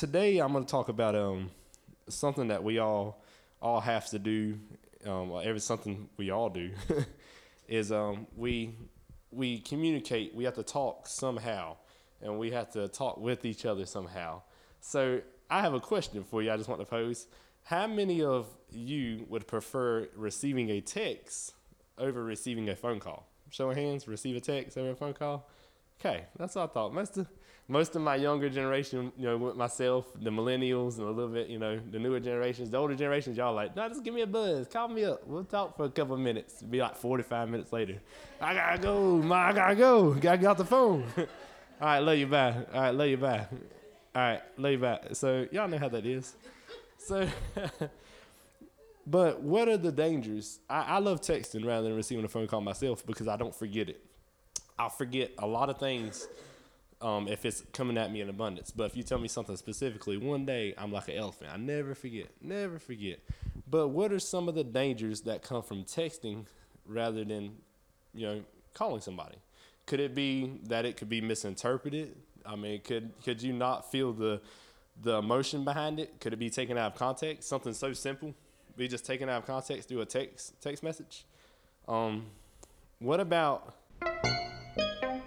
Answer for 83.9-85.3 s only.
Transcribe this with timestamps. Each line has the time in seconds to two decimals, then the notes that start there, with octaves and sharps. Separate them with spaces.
84.02 F4 E5
84.23 B1 B2 F5 F#6 C7 C#7
84.77 G#1 D#5 G#6
85.02 C4